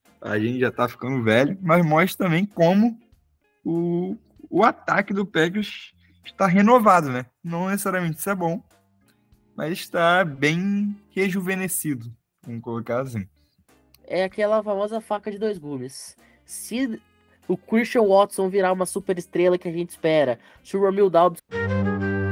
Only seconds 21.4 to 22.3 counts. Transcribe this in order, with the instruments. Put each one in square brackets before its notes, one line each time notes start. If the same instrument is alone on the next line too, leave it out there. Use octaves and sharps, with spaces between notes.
[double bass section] G2 [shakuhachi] A#4
[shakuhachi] C5
G#4
G4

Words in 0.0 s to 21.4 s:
a gente já tá ficando velho, mas mostra também como o, o ataque do Packers está renovado, né? Não necessariamente isso é bom, mas está bem rejuvenescido, vamos colocar assim. É aquela famosa faca de dois gumes. Se o Christian Watson virar uma super estrela que a gente espera, se o Romil Dobbs